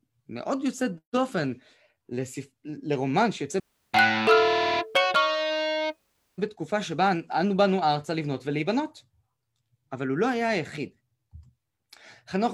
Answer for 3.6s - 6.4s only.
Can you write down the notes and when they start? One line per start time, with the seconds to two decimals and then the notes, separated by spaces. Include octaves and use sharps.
3.94 A2 F#5 G5 F#6
4.27 E4 F4 A4 E6 F6
4.95 F#4 C#5 C#7 E7
5.15 D#4 C#6 F6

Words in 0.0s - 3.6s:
מאוד יוצא דופן לספ... לרומן שיוצא